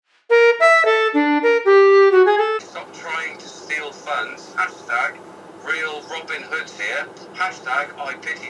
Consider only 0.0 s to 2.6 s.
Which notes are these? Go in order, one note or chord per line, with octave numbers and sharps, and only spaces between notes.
A#4
E5
A4
D4
A#4
G4
F#4
G#4
A4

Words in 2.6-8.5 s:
stop trying to steal funds. Hashtag real Robin Hoods here. Hashtag I pity